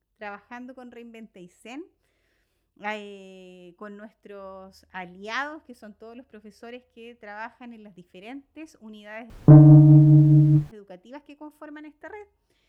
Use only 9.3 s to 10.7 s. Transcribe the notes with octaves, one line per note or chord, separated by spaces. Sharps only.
D3 D#4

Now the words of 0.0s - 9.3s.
trabajando con Reinventa y Zen, eh, con nuestros aliados, que son todos los profesores que trabajan en las diferentes unidades